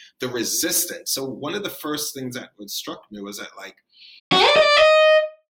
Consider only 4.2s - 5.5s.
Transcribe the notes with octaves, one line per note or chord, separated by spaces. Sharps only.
F#4
D5
D#5
D5
D#5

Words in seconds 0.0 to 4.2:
the resistance. So one of the first things that struck me was that like,